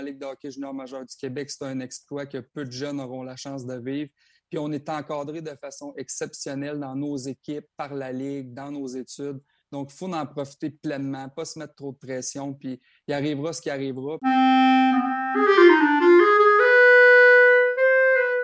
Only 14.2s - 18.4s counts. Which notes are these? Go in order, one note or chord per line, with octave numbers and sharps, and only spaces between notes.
C4
B3
C4
G#4
G4
F4
D#4
D4
F4
G#4
G#4
B4
C5
B4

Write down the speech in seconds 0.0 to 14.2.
Ligue de hockey junior majeur du Québec, c'est un exploit que peu de jeunes auront la chance de vivre. Puis on est encadré de façon exceptionnelle dans nos équipes, par la Ligue, dans nos études. Donc, il faut en profiter pleinement, pas se mettre trop de pression, puis il arrivera ce qui arrivera.